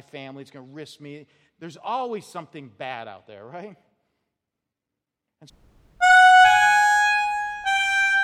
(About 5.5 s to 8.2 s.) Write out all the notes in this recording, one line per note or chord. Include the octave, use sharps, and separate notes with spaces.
F#5
G#5
G5